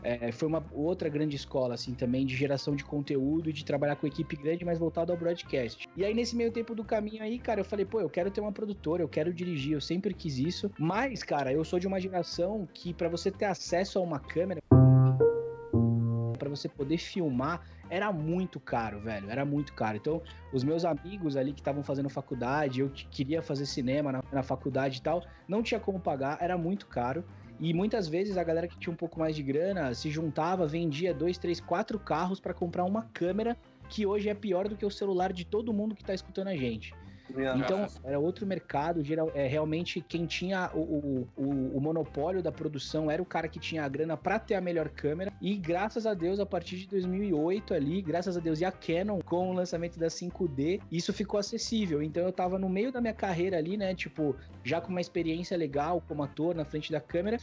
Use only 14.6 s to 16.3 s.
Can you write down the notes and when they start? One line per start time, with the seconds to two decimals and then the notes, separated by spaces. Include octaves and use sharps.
14.71 C3
15.20 A#4
15.73 A#2